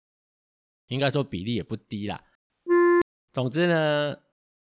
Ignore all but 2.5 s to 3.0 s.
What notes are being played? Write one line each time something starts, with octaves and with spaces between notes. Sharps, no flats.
F4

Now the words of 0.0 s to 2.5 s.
应该说比例也不低啦。